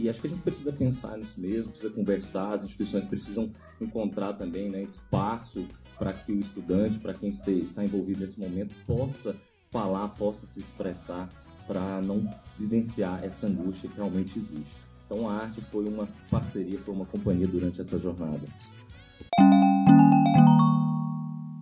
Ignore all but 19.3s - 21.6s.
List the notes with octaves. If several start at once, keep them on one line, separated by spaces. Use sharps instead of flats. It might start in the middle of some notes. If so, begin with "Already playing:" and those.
F5
G3 C#4 G5
F5
G5
D#3 G3 A#3 C#4 G5
G#5
G5
F5
D#3 G3 A#3 G5
A#5
C#6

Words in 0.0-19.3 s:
e, acho que a gente precisa pensar nisso mesmo, precisa conversar, as instituições precisam encontrar também né, espaço para que o estudante, para quem está envolvido nesse momento, possa falar, possa se expressar para não vivenciar essa angústia que realmente existe. Então a arte foi uma parceria, foi uma companhia durante essa jornada.